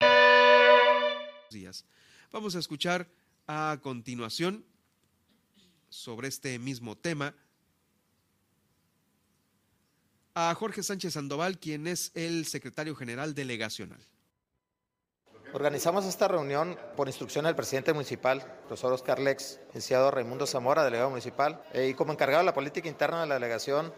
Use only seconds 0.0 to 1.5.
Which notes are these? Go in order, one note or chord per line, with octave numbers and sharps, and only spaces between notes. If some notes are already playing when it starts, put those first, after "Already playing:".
B3 D5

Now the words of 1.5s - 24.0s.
días. Vamos a escuchar a continuación sobre este mismo tema a Jorge Sánchez Sandoval, quien es el secretario general delegacional. Organizamos esta reunión por instrucción del presidente municipal, profesor Oscar Lex, licenciado Raimundo Zamora, delegado municipal, eh, y como encargado de la política interna de la delegación,